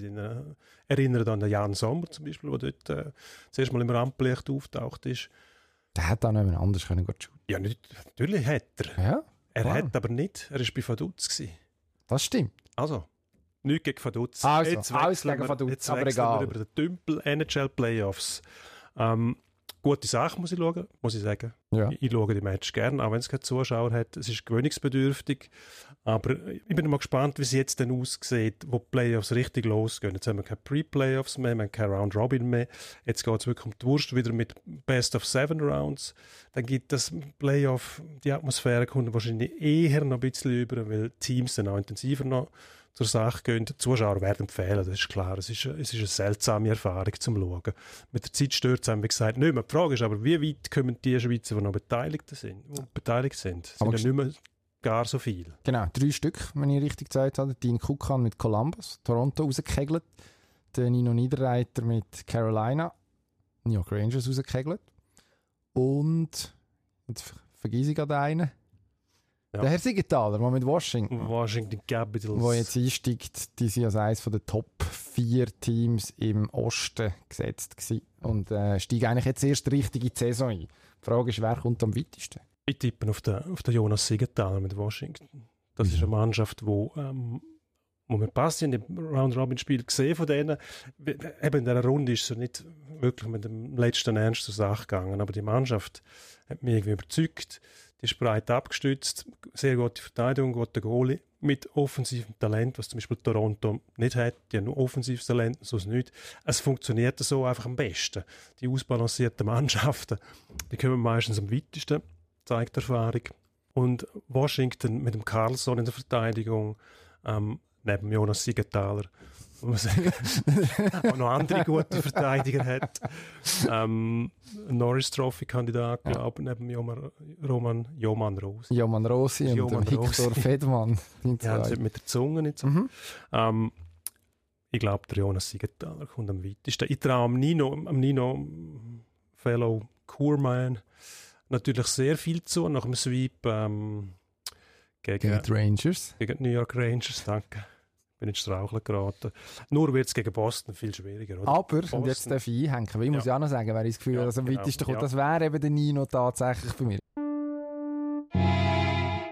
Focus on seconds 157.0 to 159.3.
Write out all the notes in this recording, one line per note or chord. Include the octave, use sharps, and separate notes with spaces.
D4
F#2 C3 E4 F4 G#4